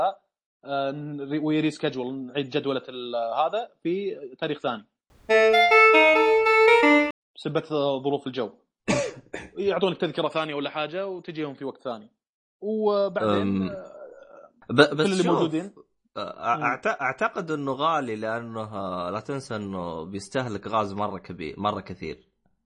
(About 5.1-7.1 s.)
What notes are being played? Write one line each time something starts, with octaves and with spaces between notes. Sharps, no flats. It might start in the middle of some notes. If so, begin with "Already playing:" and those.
A3
F5
A4
D#4
A4
A4
A#4
D4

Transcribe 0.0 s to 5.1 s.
we reschedule نعيد جدولة ال- هذا في تاريخ ثاني